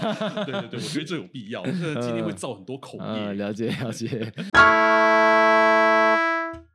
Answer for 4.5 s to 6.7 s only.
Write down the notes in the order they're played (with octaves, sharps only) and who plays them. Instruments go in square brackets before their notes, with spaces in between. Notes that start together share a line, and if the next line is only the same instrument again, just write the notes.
[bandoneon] A3 [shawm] E4 [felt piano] C#6 F6 G#6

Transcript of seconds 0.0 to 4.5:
对对对，我觉得这有必要。今天会造很多口业，了解了解。